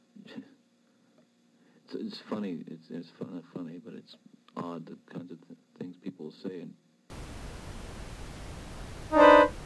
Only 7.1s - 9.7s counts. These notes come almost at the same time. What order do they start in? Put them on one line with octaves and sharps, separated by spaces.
D#4 D4 C5 B4